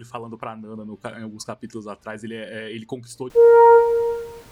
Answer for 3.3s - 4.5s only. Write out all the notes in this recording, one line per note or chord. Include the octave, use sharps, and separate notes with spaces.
A#4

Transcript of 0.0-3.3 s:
falando pra Nana no em alguns capítulos atrás, ele, é, é- ele conquistou